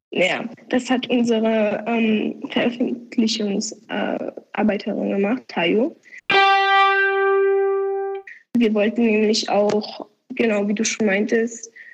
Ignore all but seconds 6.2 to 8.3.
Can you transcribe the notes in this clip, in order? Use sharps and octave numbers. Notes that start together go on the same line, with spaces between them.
G4 G5